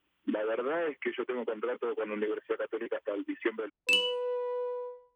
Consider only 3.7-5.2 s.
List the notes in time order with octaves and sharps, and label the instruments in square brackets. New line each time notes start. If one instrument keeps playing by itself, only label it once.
[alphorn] B4 [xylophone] E7 F#7